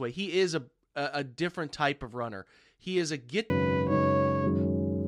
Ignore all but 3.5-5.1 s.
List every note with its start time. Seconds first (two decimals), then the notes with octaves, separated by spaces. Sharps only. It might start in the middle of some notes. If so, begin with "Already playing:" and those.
Already playing: G#1 F#2 C#3 B4
3.89 F#2 C#3 G#3 D#4 C#5
4.43 F#2 D#3 G#3 C#4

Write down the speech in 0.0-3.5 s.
way he is a, a different type of runner. He is a get